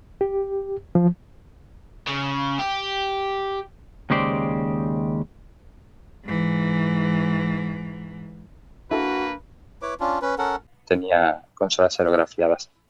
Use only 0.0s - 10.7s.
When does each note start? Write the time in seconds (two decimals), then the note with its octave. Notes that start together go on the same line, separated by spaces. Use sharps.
0.21 G4
0.95 F3
2.07 C#3
2.59 G4
4.10 D#2 C#3 G#3 G4 C5 D5
6.25 G#2 E3
8.91 A#3 D4 E4 F#4 A4 B4
9.82 E4 B4 C#5 D6
10.00 C#4 D4 F4
10.22 C#4 B4
10.38 C#4 A4 A#4 F#5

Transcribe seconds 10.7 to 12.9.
tenía consolas aerografiadas.